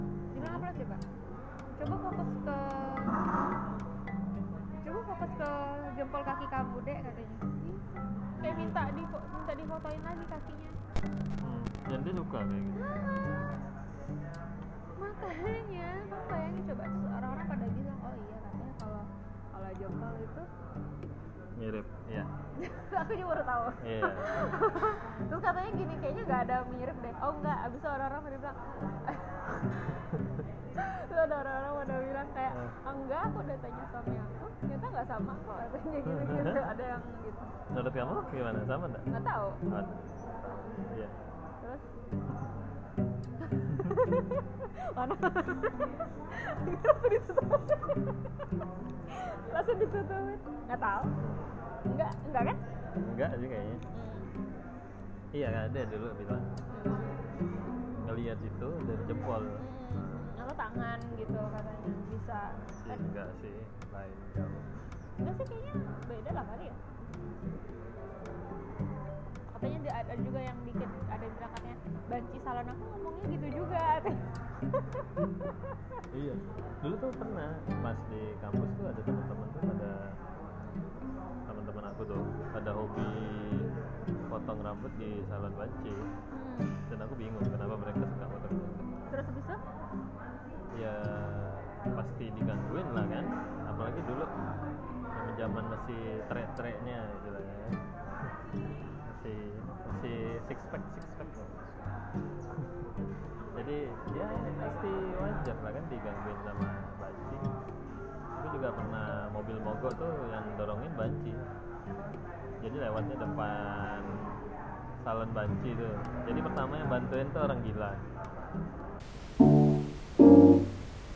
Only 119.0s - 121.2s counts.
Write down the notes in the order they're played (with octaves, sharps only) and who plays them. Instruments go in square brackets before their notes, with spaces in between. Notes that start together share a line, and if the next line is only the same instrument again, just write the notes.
[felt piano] D2 D3 A3
G2 F3 A#3 C#4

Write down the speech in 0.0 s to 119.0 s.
Dibilang apa sih pak coba fokus ke coba fokus ke jempol kaki kamu dek katanya. Kayak minta di minta difotoin lagi kakinya. Hmm. Dan dia suka kayak gitu. Ah, makanya kamu bayangin coba orang-orang pada bilang oh iya katanya kalau kalau jempol itu mirip ya aku juga baru tahu. Iya. Terus katanya gini kayaknya nggak ada mirip deh. Oh enggak abis orang-orang pada bilang terus ada orang-orang pada bilang kayak "Ah, enggak aku udah tanya suami aku. Ternyata nggak sama kok katanya gitu gitu ada yang gitu. Menurut kamu gimana? Sama enggak nggak tahu. Iya mana? Langsung ditutup. Langsung ditutupin nggak tahu. Enggak enggak kan? Enggak sih kayaknya. Iya kan ada dulu bilang ngelihat itu dari jempol. Hmm, atau tangan gitu katanya bisa. Sih enggak sih. Lain jauh. Enggak sih kayaknya beda lah kali ya katanya ada, ada juga yang bikin ada yang bilang katanya banci salon aku ngomongnya gitu juga. Iya. Dulu tuh pernah pas di kampus tuh ada teman-teman tuh pada teman-teman aku tuh ada hobi potong rambut di salon banci. Hmm. dan aku bingung kenapa mereka suka potong. Rambut terus habis itu? Ya pasti digangguin lah kan. Apalagi dulu zaman zaman masih trek-treknya istilahnya masih six pack six pack. Jadi ya pasti wajar lah kan digangguin sama banci. Aku juga pernah mobil mogok tuh yang dorongin banci. Jadi lewatnya depan salon banci tuh. Jadi pertama yang bantuin tuh orang gila.